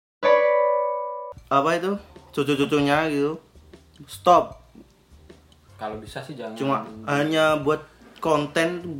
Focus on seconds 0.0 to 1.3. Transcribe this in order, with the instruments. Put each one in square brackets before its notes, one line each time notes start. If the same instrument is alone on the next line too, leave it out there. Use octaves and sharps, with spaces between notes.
[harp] B4 C#5 D5 B5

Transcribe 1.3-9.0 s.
apa itu cucu-cucunya gitu. Stop. Kalau bisa sih jangan. Cuma hanya buat konten